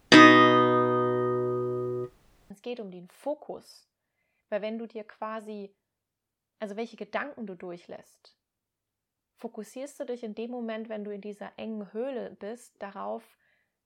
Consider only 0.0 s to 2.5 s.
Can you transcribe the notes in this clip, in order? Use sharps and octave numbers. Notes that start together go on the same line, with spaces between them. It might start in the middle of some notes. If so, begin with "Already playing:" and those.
B2 D#4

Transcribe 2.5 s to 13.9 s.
es geht um den Fokus. Weil wenn du dir quasi, also welche Gedanken du durchlässt, fokussierst du dich in dem Moment, wenn du in dieser engen Höhle bist, darauf,